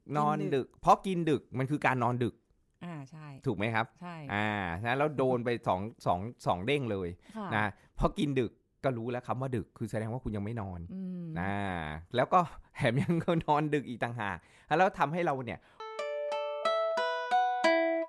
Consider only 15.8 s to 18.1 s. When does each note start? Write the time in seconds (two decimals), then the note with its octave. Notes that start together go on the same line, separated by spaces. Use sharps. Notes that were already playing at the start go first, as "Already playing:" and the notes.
Already playing: A4
15.99 D5
16.32 A4
16.65 E5
16.97 B4
17.31 F#5
17.64 E4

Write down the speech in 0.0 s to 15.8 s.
นอนดึก เพราะกินดึกมันคือการนอนดึกอ่าใช่ ถูกไหมครับ ใช่ อ่านะแล้วโดนไปสองสองสองเด้งเลยค่ะนะพอกินดึกก็รู้แล้วคำว่าดึกคือแสดงว่าคุณยังไม่นอนอืมนะแล้วก็แถมยังก็นอนดึกอีกต่างหากแล้วทำให้เราเนี่ย